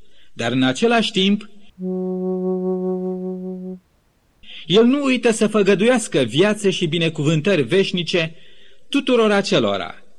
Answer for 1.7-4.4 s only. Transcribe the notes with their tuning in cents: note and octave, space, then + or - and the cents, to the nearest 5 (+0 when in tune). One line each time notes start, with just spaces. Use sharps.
F#3 -5